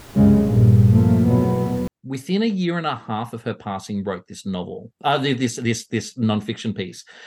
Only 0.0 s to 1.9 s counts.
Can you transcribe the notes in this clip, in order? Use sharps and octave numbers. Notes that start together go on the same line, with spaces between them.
C2 F#2 C#3 G#3
A#1 G2 A#2
F3 A3 A#3
E2 B2 F#3 B3